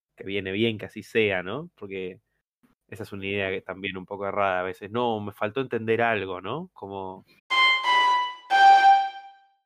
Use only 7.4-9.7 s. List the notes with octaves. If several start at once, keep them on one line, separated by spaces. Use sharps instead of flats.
C6
B5
G5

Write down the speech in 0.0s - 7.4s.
que viene bien que así sea, ¿no? Porque esa es una idea que también un poco errada a veces. No, me faltó entender algo, ¿no? Como,